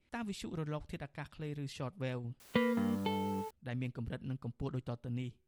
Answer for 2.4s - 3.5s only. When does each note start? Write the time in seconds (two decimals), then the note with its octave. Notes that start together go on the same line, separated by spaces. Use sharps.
2.56 A#3 B4
2.77 G2
3.06 A4